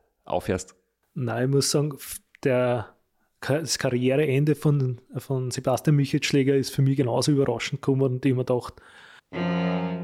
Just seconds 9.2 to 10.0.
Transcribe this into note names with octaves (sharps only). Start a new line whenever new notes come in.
F#2 F3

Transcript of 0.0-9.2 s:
aufhörst. Nein, ich muss sagen, der, das Karriereende von, von Sebastian Michelschläger ist für mich genauso überraschend gekommen und ich mir gedacht,